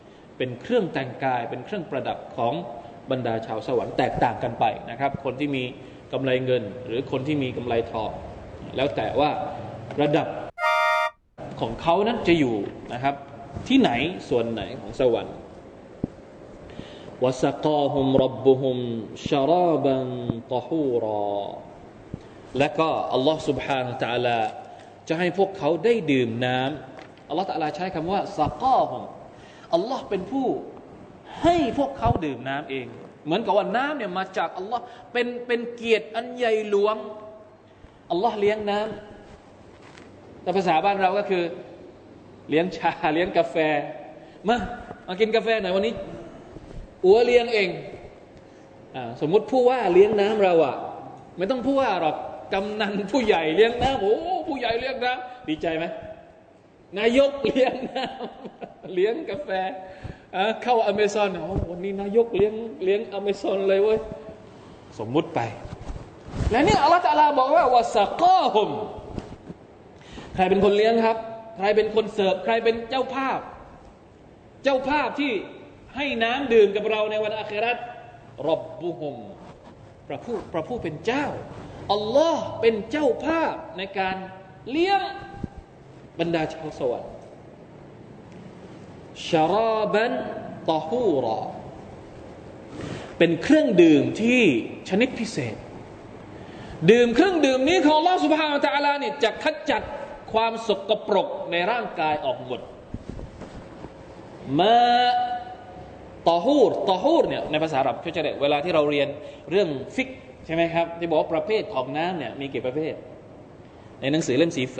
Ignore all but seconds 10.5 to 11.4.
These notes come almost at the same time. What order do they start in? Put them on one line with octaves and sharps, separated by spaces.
F5 D#5 A#5 D6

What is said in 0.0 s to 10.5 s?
เป็นเครื่องแต่งกายเป็นเครื่องประดับของบรรดาชาวสวรรค์แตกต่างกันไปนะครับ คนที่มีกำไลเงิน หรือคนที่มีกำไลทองแล้วแต่ว่าระดับ